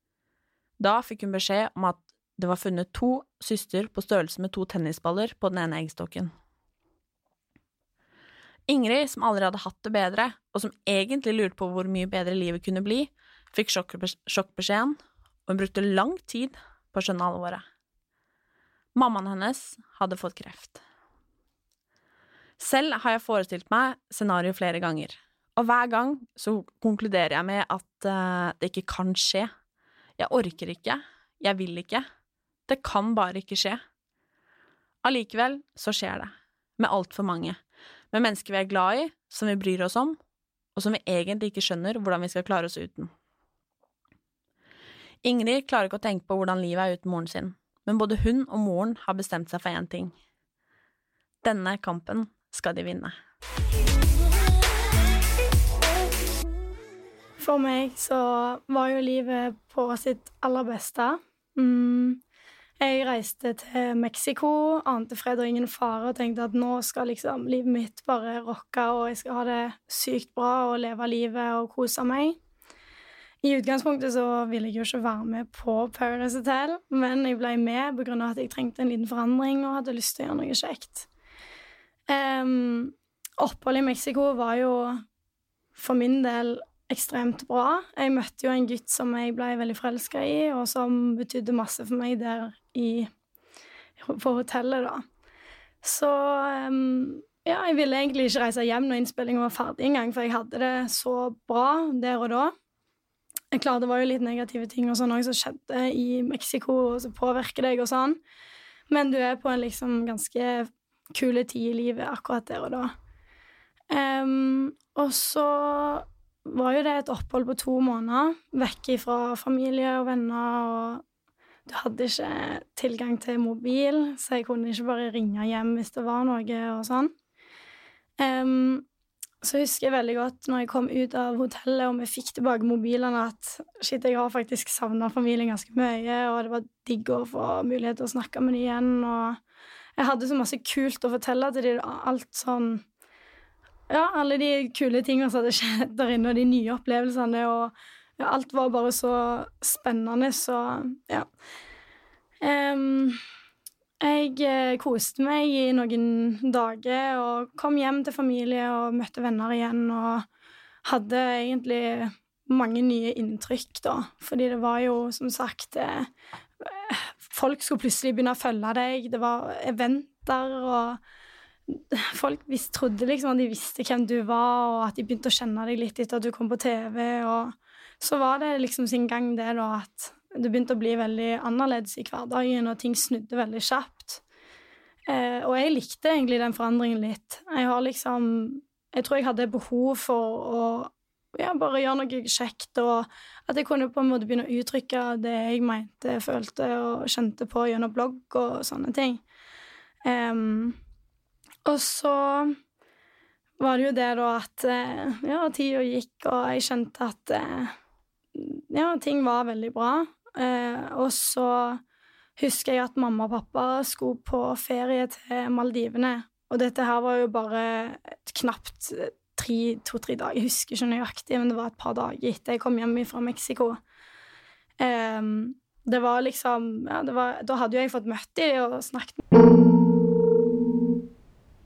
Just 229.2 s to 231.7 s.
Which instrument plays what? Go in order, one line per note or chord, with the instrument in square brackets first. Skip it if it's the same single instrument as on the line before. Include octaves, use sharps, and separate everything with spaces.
[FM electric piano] F3 A#3 B3 A4 A#4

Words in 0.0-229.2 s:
Da fikk hun beskjed om at det var funnet to syster på størrelse med to tennisballer på den ene eggstokken. Ingrid, som aldri hadde hatt det bedre, og som egentlig lurte på hvor mye bedre livet kunne bli, fikk sjokkbeskjeden, og hun brukte lang tid på å skjønne alvoret. Mammaen hennes hadde fått kreft. Selv har jeg forestilt meg scenario flere ganger, og hver gang så konkluderer jeg med at eh, det ikke kan skje. Jeg orker ikke, jeg vil ikke, det kan bare ikke skje. Allikevel så skjer det, med altfor mange, med mennesker vi er glad i, som vi bryr oss om, og som vi egentlig ikke skjønner hvordan vi skal klare oss uten. Ingrid klarer ikke å tenke på hvordan livet er uten moren sin, men både hun og moren har bestemt seg for én ting. Denne kampen skal de vinne. For meg så var jo livet på sitt aller beste. Mm. Jeg reiste til Mexico, ante fred og ingen fare og tenkte at nå skal liksom livet mitt bare rocke, og jeg skal ha det sykt bra og leve livet og kose meg. I utgangspunktet så ville jeg jo ikke være med på Paradise Hotel, men jeg ble med pga. at jeg trengte en liten forandring og hadde lyst til å gjøre noe kjekt. Um, oppholdet i Mexico var jo for min del ekstremt bra. Jeg møtte jo en gutt som jeg ble veldig forelska i, og som betydde masse for meg der i, på hotellet, da. Så um, ja, jeg ville egentlig ikke reise hjem når innspillingen var ferdig engang, for jeg hadde det så bra der og da. Jeg Klart det var jo litt negative ting og sånn også som skjedde i Mexico, og som påvirker deg og sånn, men du er på en liksom ganske kule tid i livet akkurat der og da. Um, og så var jo det et opphold på to måneder, vekk fra familie og venner, og du hadde ikke tilgang til mobil, så jeg kunne ikke bare ringe hjem hvis det var noe og sånn. Um, så husker jeg veldig godt når jeg kom ut av hotellet og vi fikk tilbake mobilene, at shit, jeg har faktisk savna familien ganske mye, og det var digg å få mulighet til å snakke med dem igjen, og jeg hadde så masse kult å fortelle til dem, alt sånn ja, alle de kule tingene som hadde skjedd der inne, og de nye opplevelsene, og ja, alt var bare så spennende, så ja. Um, jeg eh, koste meg i noen dager og kom hjem til familie og møtte venner igjen og hadde egentlig mange nye inntrykk, da, fordi det var jo som sagt eh, Folk skulle plutselig begynne å følge deg, det var eventer og folk visst, trodde liksom at de visste hvem du var, og at de begynte å kjenne deg litt etter at du kom på TV. Og så var det liksom sin gang, det, da, at det begynte å bli veldig annerledes i hverdagen, og ting snudde veldig kjapt. Eh, og jeg likte egentlig den forandringen litt. Jeg har liksom Jeg tror jeg hadde behov for å ja, bare gjøre noe kjekt, og at jeg kunne på en måte begynne å uttrykke det jeg mente, følte og kjente på gjennom blogg og sånne ting. Um, og så var det jo det da at eh, ja, tida gikk, og jeg skjønte at eh, ja, ting var veldig bra. Eh, og så husker jeg at mamma og pappa skulle på ferie til Maldivene. Og dette her var jo bare knapt to-tre dager, jeg husker ikke nøyaktig, men det var et par dager etter jeg kom hjem fra Mexico. Um, det var liksom ja, det var, Da hadde jo jeg fått møtt dem og snakket